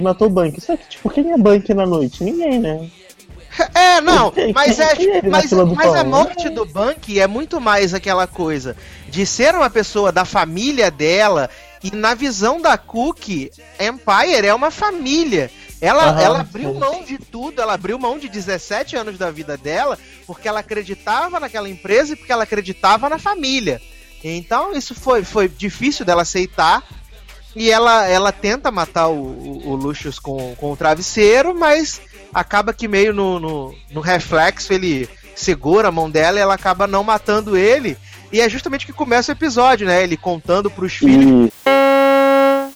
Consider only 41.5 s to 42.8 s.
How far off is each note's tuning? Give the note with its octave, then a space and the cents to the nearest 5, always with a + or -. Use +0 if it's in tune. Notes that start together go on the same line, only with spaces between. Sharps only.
C#4 -25